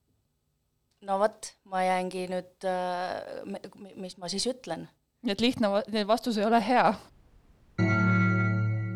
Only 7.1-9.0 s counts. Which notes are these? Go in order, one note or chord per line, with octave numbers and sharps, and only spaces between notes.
A2 F#3 F6 B6 C#7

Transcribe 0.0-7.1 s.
no vot, ma jäängi nüüd, mis ma siis ütlen? nii et lihtne, va- vastus ei ole hea